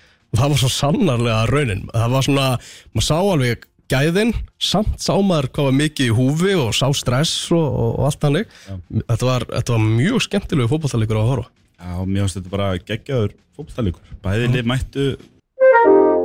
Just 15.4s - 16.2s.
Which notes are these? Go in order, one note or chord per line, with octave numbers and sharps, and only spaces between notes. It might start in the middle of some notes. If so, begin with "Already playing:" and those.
C5
A#4
F2 D#4 G4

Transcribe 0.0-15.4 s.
og það var svo sannarlega raunin. Það var svona, maður sá alveg gæðin, samt sá maður hvað var mikið í húfi og sá stress og, og, og allt hannig þetta var, þetta var mjög skemmtilegu fótbollalegur að horfa. Já, mér finnst þetta bara geggjaður fótballtalegur bæði lið mættu